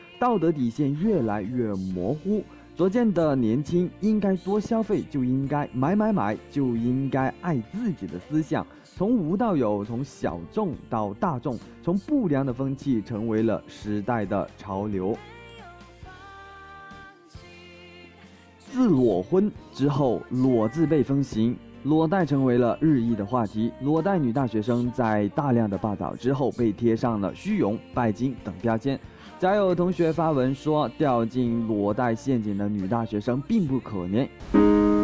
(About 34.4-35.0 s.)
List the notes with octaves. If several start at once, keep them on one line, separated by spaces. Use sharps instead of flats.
G#3 D#4